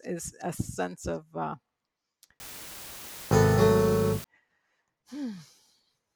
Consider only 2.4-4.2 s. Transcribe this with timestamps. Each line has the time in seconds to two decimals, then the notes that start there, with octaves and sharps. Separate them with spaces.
3.31 G#1 C3 B3 A4
3.58 F#3 A3